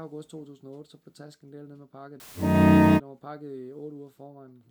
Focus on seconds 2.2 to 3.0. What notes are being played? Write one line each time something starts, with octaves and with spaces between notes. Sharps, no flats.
F#2 D#3 A3 D#4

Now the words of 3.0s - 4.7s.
Den var pakket i 8 uger forvejen.